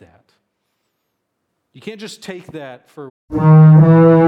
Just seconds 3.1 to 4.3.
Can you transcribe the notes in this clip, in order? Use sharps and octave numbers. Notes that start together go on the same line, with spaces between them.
D#3
E3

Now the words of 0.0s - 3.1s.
that. You can't just take that for